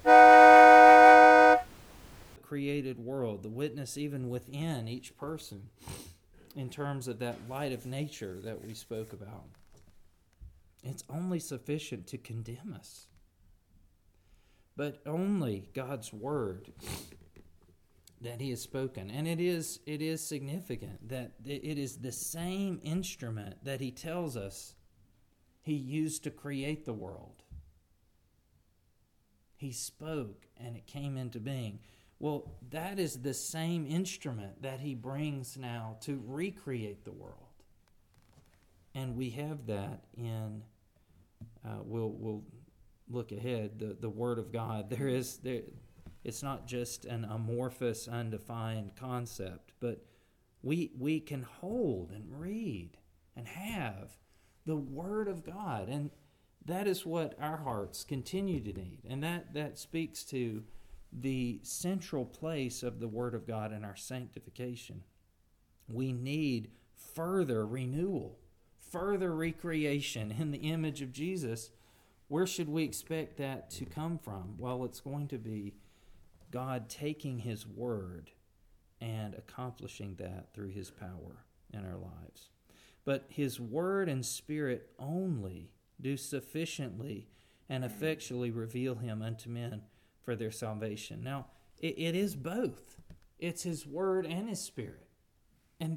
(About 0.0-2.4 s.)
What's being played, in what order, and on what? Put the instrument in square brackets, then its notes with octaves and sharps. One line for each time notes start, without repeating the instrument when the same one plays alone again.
[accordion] D#4 B4 [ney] F#5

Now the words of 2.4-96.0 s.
created world, the witness even within each person, in terms of that light of nature that we spoke about. It's only sufficient to condemn us. But only God's word that he has spoken. And it is it is significant that it is the same instrument that he tells us he used to create the world. He spoke and it came into being. Well, that is the same instrument that he brings now to recreate the world. And we have that in, uh, we'll, we'll look ahead, the, the Word of God. There is, there, it's not just an amorphous, undefined concept, but we, we can hold and read and have the Word of God. And that is what our hearts continue to need. And that, that speaks to the central place of the Word of God in our sanctification. We need further renewal, further recreation in the image of Jesus. Where should we expect that to come from? Well, it's going to be God taking His Word and accomplishing that through His power in our lives. But His Word and Spirit only do sufficiently and effectually reveal Him unto men for their salvation. Now, it, it is both. It's His Word and His Spirit. And